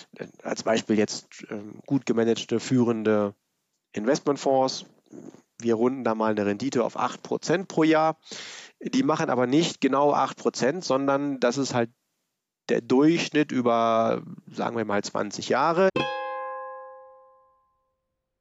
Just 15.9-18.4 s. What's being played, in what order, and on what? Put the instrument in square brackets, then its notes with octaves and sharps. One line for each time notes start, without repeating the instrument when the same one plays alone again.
[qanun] C5 G#5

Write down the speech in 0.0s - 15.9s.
Als Beispiel jetzt ähm, gut gemanagte, führende Investmentfonds. Wir runden da mal eine Rendite auf 8% pro Jahr. Die machen aber nicht genau 8%, sondern das ist halt der Durchschnitt über, sagen wir mal, 20 Jahre.